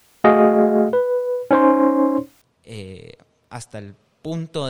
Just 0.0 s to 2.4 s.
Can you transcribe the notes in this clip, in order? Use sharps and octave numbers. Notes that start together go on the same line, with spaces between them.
A3 F#4 G#4 D#5 F5
B4
C#4 D#4 C5 C#5 C6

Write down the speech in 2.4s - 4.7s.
eh, hasta el punto